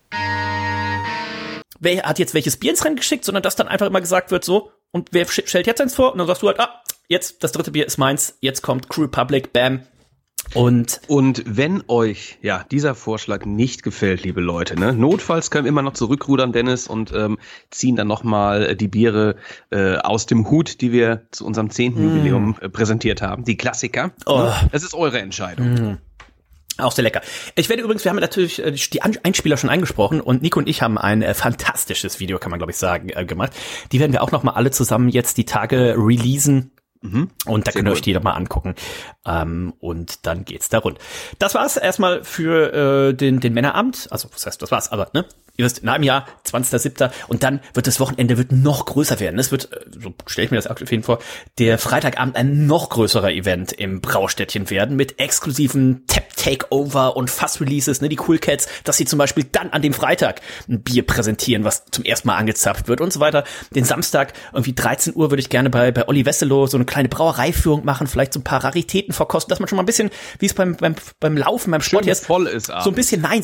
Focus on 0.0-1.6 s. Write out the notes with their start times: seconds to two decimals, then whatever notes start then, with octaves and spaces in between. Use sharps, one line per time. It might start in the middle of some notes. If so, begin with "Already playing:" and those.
0.13 G2 G#3 A#5
1.06 D#3 A3